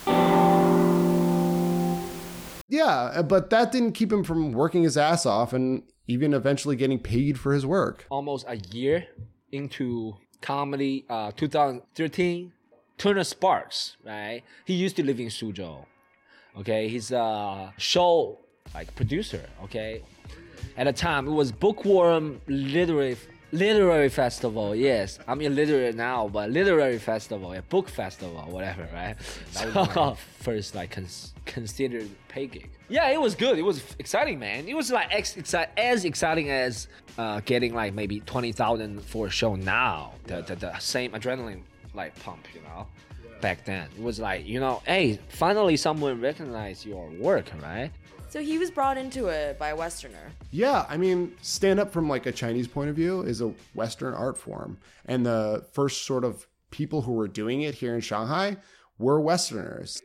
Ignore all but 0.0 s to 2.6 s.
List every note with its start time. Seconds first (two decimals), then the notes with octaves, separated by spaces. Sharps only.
0.07 F3 B3 D4 G4